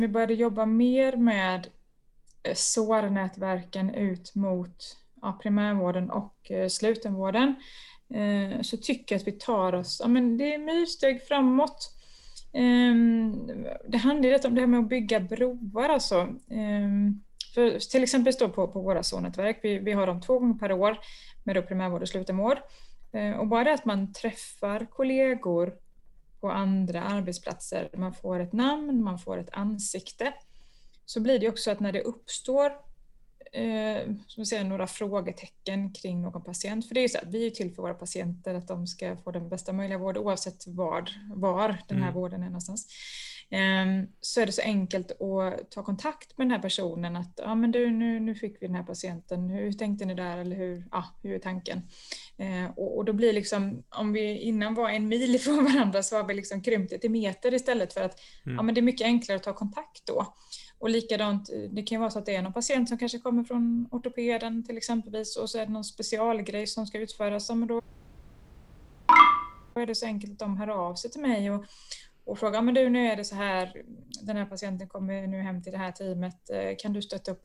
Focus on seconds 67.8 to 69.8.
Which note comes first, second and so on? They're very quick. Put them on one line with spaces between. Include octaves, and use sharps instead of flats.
B5 E6 C7 D6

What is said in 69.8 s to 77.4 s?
är det så enkelt att de hör av sig till mig och och fråga, men du nu är det så här, den här patienten kommer nu hem till det här teamet, eh, kan du stötta upp